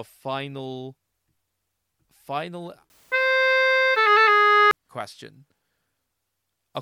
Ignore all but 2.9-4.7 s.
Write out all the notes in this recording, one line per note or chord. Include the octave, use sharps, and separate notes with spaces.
C5
A4
G#4
A4
G#4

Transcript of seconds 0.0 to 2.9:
final final